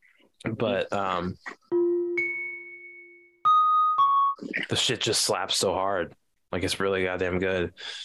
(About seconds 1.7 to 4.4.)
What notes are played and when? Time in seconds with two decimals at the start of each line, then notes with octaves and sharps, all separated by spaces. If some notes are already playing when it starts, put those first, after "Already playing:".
1.72 F4
2.18 C#7
3.45 D#6
3.98 C#6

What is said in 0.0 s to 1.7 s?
but um,